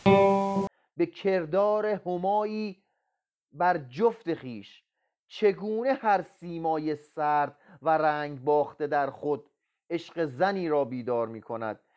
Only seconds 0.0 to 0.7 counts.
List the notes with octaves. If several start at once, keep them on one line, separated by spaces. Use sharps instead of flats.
G3